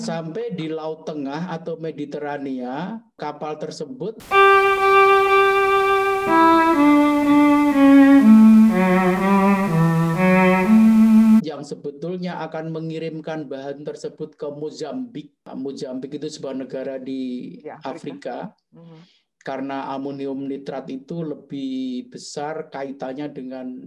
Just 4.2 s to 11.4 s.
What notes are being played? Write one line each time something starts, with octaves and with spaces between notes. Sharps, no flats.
G4
G4
G4
E4
D4
D4
C#4
A3
F#3
G3
E3
F#3
A3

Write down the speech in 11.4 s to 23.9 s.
yang sebetulnya akan mengirimkan bahan tersebut ke Mozambik. Mozambik itu sebuah negara di ya, Afrika. Afrika. Hmm karena amonium nitrat itu lebih besar kaitannya dengan